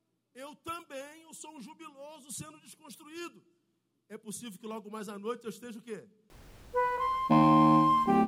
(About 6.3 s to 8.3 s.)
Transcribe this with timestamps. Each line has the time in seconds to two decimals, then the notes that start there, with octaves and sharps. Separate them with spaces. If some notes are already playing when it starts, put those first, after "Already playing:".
6.74 B4
6.99 C6
7.30 D#2 C6
8.07 D1 G4